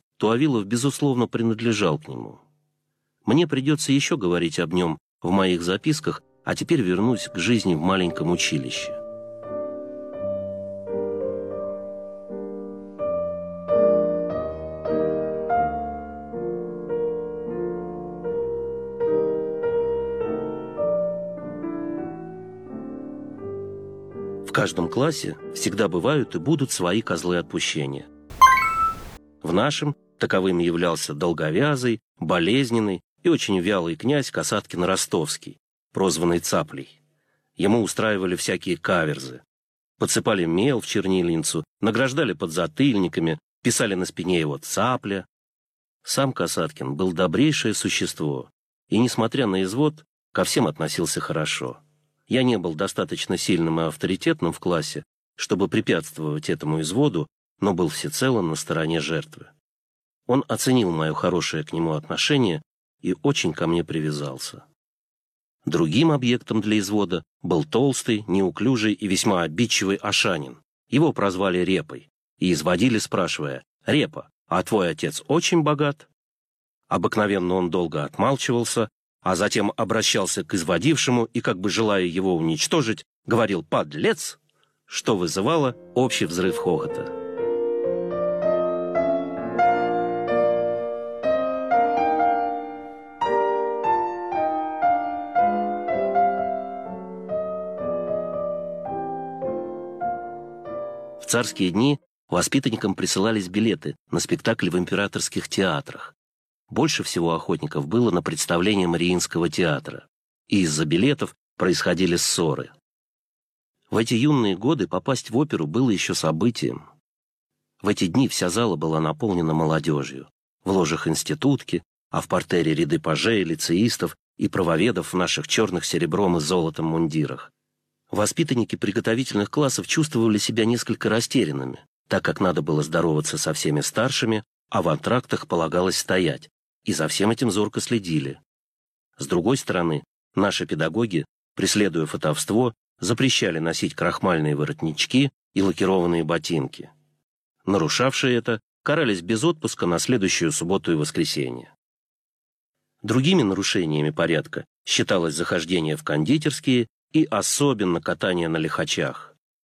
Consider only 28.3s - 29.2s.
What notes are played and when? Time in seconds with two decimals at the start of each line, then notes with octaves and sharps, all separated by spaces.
28.42 C6
28.47 G6
28.52 B6
28.57 C#7
28.62 E6